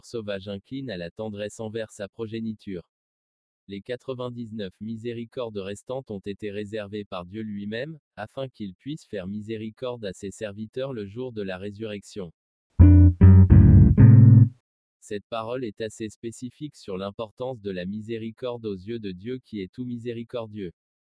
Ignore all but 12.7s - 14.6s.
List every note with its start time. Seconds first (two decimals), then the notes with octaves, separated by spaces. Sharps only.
12.80 F2 A#3 D4
13.21 F#2 G3
13.50 G1 C#2 F#2 A2
13.98 A2 C3 G#3